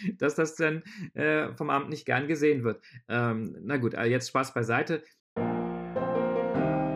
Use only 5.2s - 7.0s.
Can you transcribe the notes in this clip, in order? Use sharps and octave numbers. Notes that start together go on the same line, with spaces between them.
A#1 A#2 A#3 A#4
A#1 A#2 C4 C5
A#3 A#4
A#3 A#4
C2 C3 D#3 G4